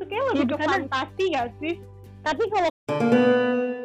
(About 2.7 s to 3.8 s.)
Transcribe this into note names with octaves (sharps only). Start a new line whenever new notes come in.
D3
A#3
B3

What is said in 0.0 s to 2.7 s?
kayak lebih ke fantasi gak sih? Tapi kalau